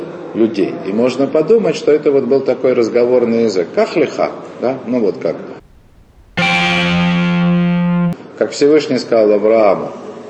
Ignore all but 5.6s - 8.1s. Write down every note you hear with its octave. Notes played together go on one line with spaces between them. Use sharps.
F3 G5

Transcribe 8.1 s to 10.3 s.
как Всевышний сказал Аврааму,